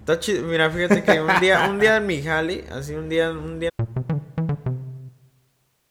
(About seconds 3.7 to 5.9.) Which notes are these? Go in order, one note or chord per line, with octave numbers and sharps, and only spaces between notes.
A#2
C3
E3
D3
E3
D3
C3